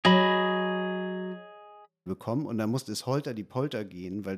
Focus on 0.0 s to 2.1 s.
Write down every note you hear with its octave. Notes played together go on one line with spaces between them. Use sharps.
F#3 G#4 D#5 B5